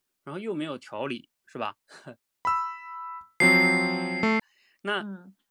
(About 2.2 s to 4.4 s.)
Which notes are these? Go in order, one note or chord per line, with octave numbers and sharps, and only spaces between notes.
B5 E6
F3 F#3 C4 C7
A3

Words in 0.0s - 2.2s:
然后又没有条理，是吧？